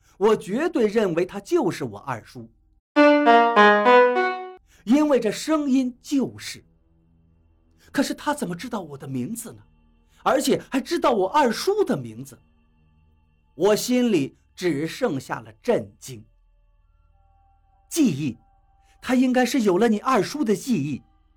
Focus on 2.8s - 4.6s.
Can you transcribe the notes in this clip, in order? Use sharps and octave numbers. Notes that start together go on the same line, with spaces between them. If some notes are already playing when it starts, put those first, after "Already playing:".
D4
A#3
G#3
B3
F#4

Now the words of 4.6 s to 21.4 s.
因为这声音就是。可是他怎么知道我的名字呢？而且还知道我二叔的名字。我心里只剩下了震惊。记忆，他应该是有了你二叔的记忆。